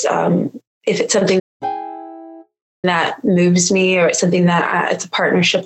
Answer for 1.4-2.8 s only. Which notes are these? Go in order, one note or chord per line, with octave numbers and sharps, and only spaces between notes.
E4 G#4 G5 G#5